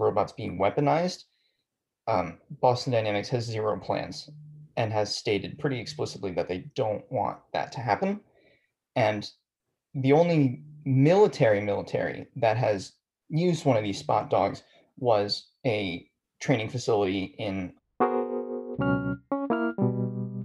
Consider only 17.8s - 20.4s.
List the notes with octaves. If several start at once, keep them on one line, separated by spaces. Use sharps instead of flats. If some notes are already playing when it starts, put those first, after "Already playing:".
B3 F#4 G#4 A#4 C5
C#2 B2 F#3 C#4 F6
C#4
A#3 E4 F6
B2 G3